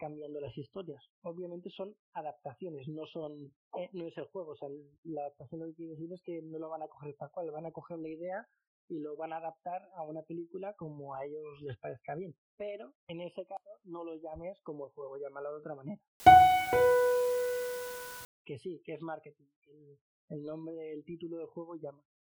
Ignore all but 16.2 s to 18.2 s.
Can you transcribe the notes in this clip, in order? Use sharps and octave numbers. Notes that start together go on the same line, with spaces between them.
F#5
B4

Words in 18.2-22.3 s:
Que sí, que es marketing. El, el nombre del título del juego llama.